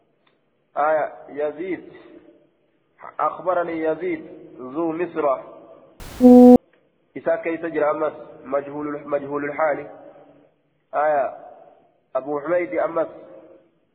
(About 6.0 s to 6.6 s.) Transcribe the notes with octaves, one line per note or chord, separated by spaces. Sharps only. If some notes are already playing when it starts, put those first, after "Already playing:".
B3